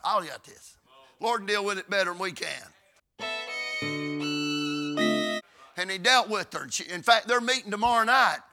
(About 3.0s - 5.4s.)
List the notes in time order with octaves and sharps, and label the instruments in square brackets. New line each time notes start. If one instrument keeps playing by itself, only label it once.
[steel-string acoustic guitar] B3 [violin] A4 E5
[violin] D#5 C#7
[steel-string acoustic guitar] D3 F#4
[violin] E6 F#6
[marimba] A3 C4 F4 [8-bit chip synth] D#5 A#6 B6 [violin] E5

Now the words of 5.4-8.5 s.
and he dealt with her. in fact, they're meeting tomorrow night.